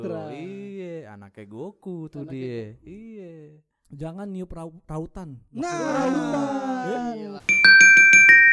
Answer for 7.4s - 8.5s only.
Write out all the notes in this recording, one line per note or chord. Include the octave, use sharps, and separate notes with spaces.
D7
G6
D7
D7
D7
A#6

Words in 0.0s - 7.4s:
tuh. Iya, anaknya Goku tuh dia. Iya. Jangan niup rau- rautan. Nah, Rautan.